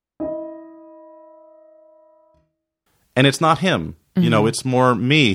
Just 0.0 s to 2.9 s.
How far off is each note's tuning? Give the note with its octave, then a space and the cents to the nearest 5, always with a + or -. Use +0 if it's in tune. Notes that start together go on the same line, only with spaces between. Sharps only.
E4 -20 D#5 +0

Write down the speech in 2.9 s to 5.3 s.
and it's not him. You know, mm-hmm. it's more me.